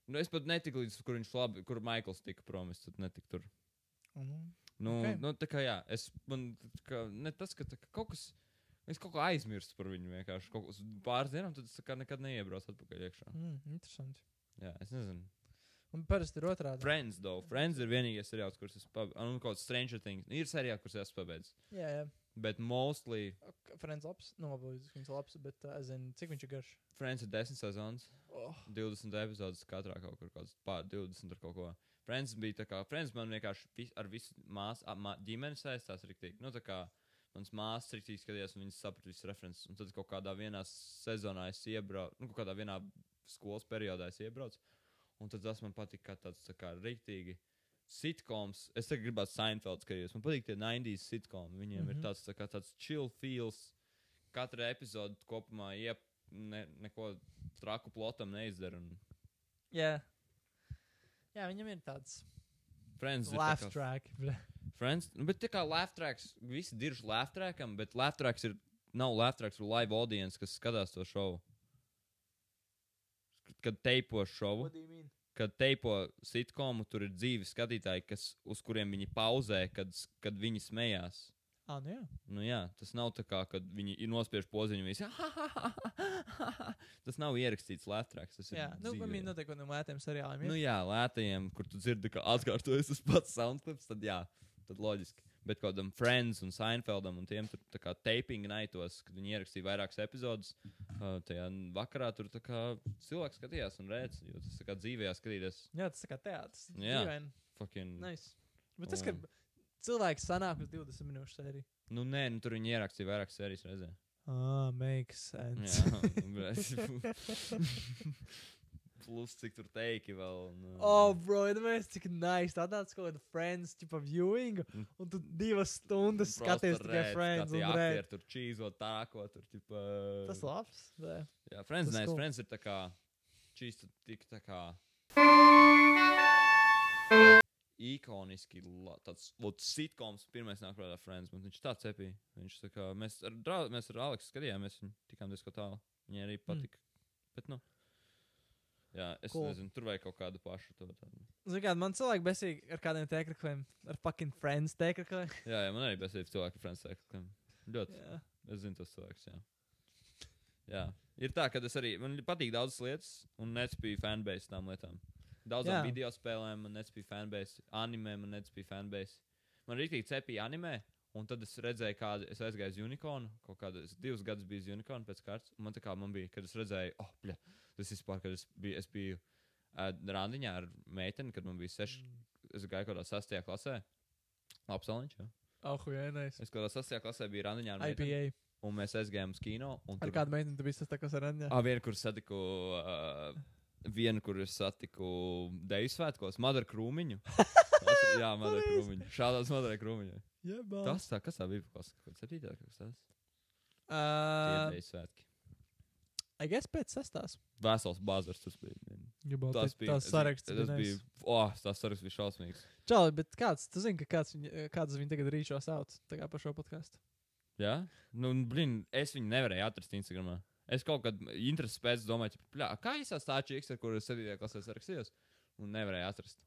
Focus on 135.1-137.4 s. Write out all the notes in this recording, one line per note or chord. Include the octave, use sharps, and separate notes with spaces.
D4 C6
C#6
F#4
A5 C#6
A3 C5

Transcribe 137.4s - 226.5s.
ikoniski, tāds, sitkoms, pirmais nāk prātā Friends, viņš tā cepīja. Viņš tā kā, mēs ar, mēs ar Aleksu skatījāmies, viņu tikām diezko tālu. Viņai arī patika. Mm. Bet, nu. Jā, es Cool. nezinu, tur vajag kaut kādu pašu to. Tādu. Zini, kā man cilvēki besīgi ar kādiem tēkrakliem, ar fucking friends tēkrakliem. Jā, jā, man arī besīja cilvēki, Friends teikt, ļoti. Jā. Es zinu tos cilvēkus, jā. Jā, ir tā, ka es arī, man patīk daudzas lietas, un nespēju fanbase tām lietām. Daudzām Jā. video spēlēm man nespēja fanbase, anime man nespēja fanbase. Man rīktīgi cepīja anime, un tad es redzēju, kāda es aizgāju uz Unicornu, kaut kādā, es divus gadus biju uz Unicornu pēc kārtas, man tā kā man bija, kad es redzēju, oh, bļa, tas vispār, kad es biju, es biju uh, randiņā ar meiteni, kad man bija seši, es gāju kaut kādā sastajā klasē. Labs aliņš, jā. Oh, jā, nice. Es kaut kādā sastajā klasē biju randiņā ar meiteni, IPA. un mēs aizgājām uz kino. Ar tur- kādu meiteni tu biji sastākos ar Anģelu? Ah, vienu, kur satiku. Uh, vienu, kur es satiku Deju svētkos, Madara Krūmiņu. Tas, jā, Madara Krūmiņu. Šādās Madara Krūmiņu. Jā, bā. Tas tā, kas tā bija? Kas kas septītā, kas tas? Uh, Deju svētki. I guess pēc sastās. Vesels bazars tas bija. Gribētu Tas bija. tās saraksts. Tas bija. Oh, tas saraksts bija šausmīgs. Čau, bet kāds, tu zini, ka kāds, viņa, kāds viņa tagad rīčo sauc, tā kā par šo podkāstu? Jā? Nu, blin, es viņu nevarēju atrast Instagramā. Es kaut kad intereses pēc domāju, pļā, kā īsās tā čiks, ar kuru es 7. klasē sarakstījos, un nevarēju atrast.